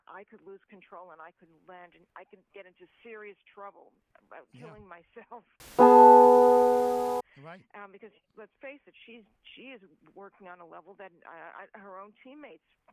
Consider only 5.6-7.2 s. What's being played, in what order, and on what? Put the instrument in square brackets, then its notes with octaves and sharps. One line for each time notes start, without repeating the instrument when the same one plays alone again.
[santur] B3 G#4 A5